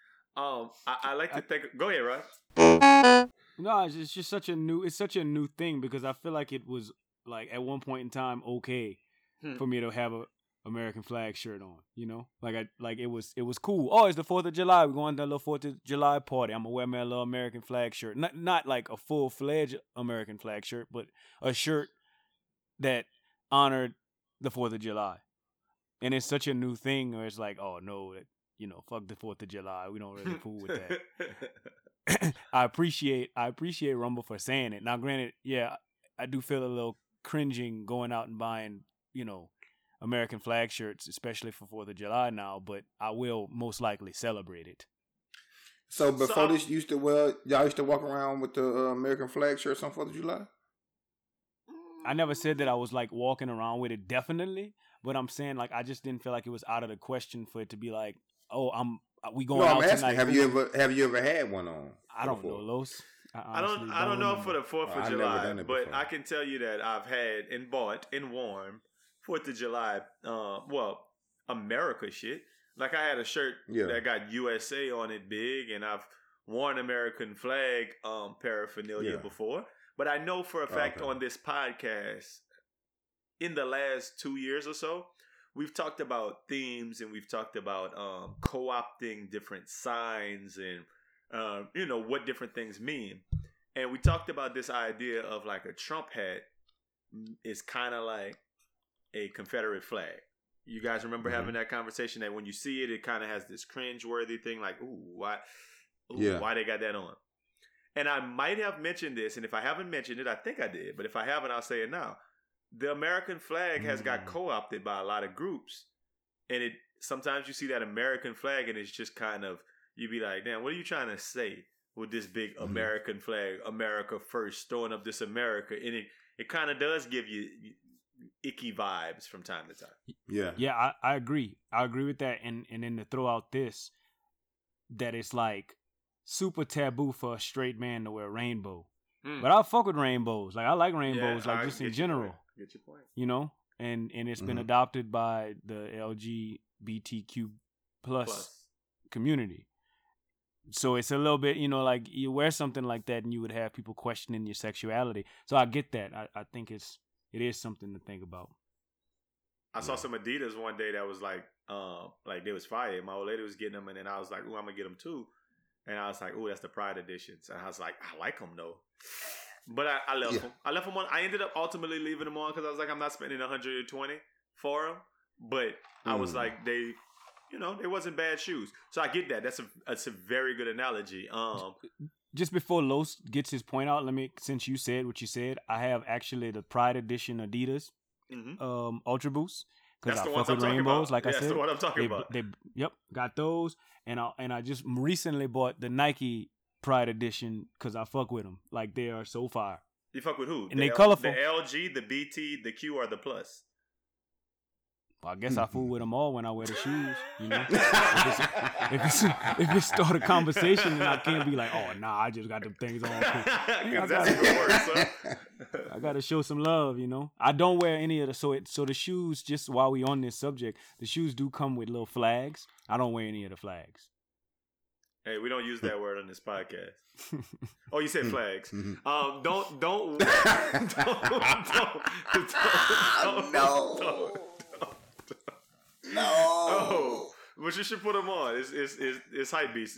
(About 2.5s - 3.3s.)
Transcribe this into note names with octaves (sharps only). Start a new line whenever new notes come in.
E2
C#4
B3